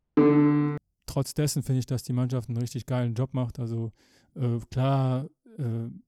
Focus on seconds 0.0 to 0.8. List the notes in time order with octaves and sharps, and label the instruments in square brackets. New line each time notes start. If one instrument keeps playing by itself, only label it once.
[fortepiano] D3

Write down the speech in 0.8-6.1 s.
trotz dessen finde ich, dass die Mannschaft einen richtig geilen Job macht. Also äh, klar, äh,